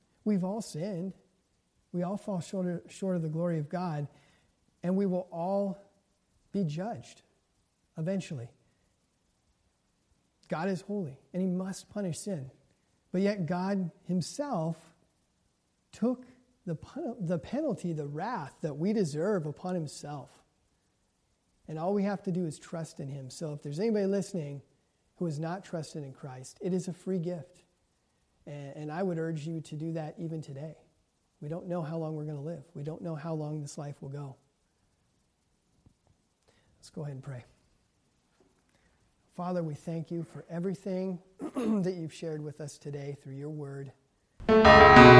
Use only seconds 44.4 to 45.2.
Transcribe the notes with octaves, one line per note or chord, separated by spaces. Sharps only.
A3
C#2
C#2
B2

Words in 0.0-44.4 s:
We've all sinned. We all fall short short of the glory of God, and we will all be judged eventually. God is holy, and He must punish sin. But yet, God Himself took the, the penalty, the wrath that we deserve upon Himself. And all we have to do is trust in Him. So if there's anybody listening who has not trusted in Christ, it is a free gift. And, and I would urge you to do that even today. We don't know how long we're going to live, we don't know how long this life will go. Let's go ahead and pray. Father, we thank you for everything that you've shared with us today through your word.